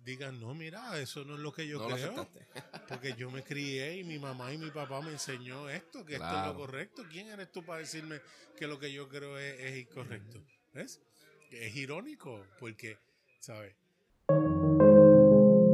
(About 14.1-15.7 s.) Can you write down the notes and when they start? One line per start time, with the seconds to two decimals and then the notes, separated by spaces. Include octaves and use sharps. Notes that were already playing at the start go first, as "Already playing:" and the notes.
14.29 D#3 C#5
14.46 F2
14.63 D#3
14.80 G#3 C5
14.98 D#3
15.15 C3
15.32 G#3
15.48 F3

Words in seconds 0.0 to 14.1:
digan, no, mira, eso no es lo que yo No creo. Porque yo me crié y mi mamá y mi papá me enseñó esto, que esto es lo correcto. ¿Quién eres tú para decirme que lo que yo creo es, es incorrecto? ¿Ves? Es irónico, porque, ¿sabes?